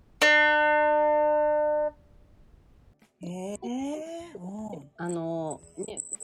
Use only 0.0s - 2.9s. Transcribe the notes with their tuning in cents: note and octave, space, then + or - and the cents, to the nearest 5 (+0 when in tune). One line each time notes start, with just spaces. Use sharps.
D4 +40